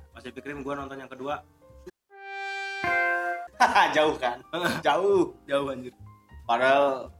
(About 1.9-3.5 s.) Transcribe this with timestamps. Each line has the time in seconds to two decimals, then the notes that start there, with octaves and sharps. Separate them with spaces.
2.12 G4
2.84 F4 C5 F5